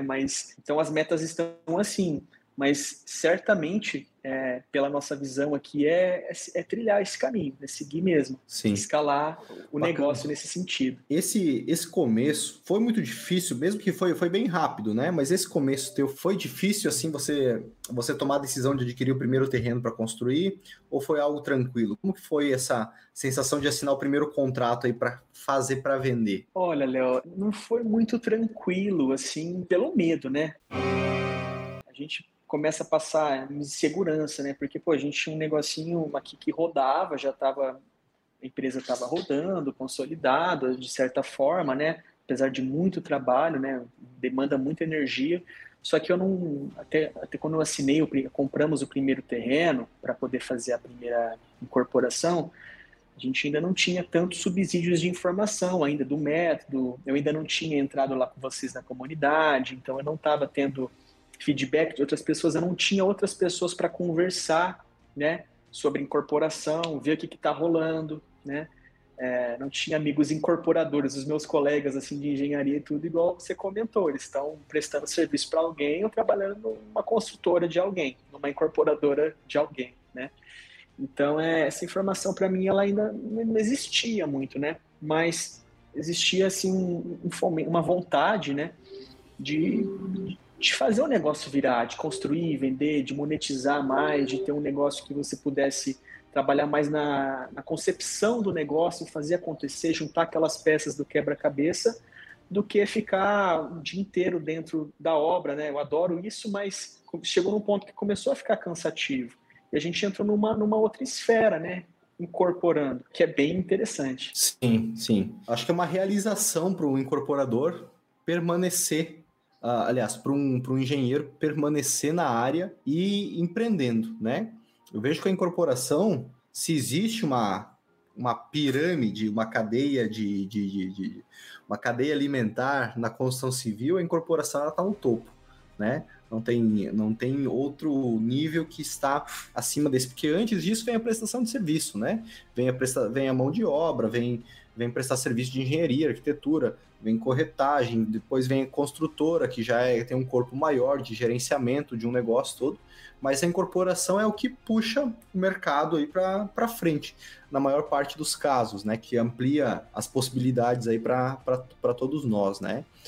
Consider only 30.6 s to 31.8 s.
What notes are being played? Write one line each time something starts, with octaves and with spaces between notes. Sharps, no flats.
F#2 C3 C4 G4 C#5 D#5